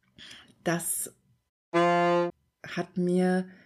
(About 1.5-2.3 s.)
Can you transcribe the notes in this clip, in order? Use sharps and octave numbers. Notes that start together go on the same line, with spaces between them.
F3